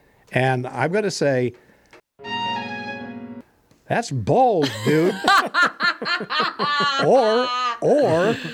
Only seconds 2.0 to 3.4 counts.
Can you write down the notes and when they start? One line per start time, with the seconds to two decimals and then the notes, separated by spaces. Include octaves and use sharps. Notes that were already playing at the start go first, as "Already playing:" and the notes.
2.19 C#3
2.25 G#2 B2 A#5
2.38 B3
2.46 F#3 A#3
2.56 G#5
2.87 C#4
2.95 B3
3.01 A#3 C#4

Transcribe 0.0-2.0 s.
And I'm going to say,